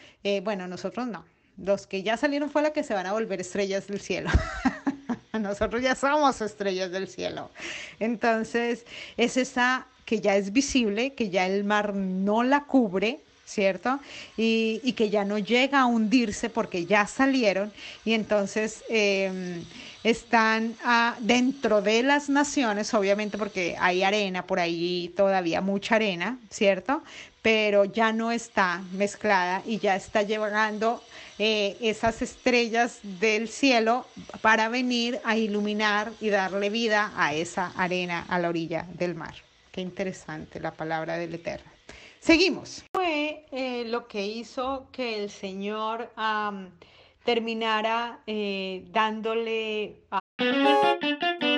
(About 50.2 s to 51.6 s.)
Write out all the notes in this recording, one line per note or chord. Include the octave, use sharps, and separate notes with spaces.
B3
C#4
D4 G#4 C#5 G#5
F4
D4
F4
B3 D4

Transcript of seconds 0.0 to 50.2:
Eh, bueno, nosotros no. Los que ya salieron fuera que se van a volver estrellas del cielo. nosotros ya somos estrellas del cielo. Entonces, es esa que ya es visible, que ya el mar no la cubre, ¿cierto? Y, que ya no llega a hundirse porque ya salieron y entonces em, están ah, dentro de las naciones, obviamente porque hay arena por ahí, todavía mucha arena, ¿cierto? Pero ya no está mezclada y ya está llegando eh, esas estrellas del cielo para venir a iluminar y darle vida a esa arena a la orilla del mar. Qué interesante la palabra del Eterno. Seguimos. Eh, lo que hizo que el Señor terminara eh, dándole